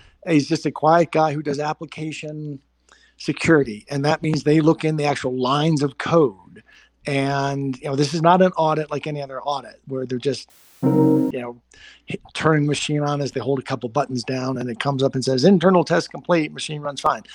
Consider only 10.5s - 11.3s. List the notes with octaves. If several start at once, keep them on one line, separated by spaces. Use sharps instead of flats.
C#3 F#3 C4 D#4 A#4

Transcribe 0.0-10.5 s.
he's just a quiet guy who does application security, and that means they look in the actual lines of code. And you know, this is not an audit like any other audit where they're just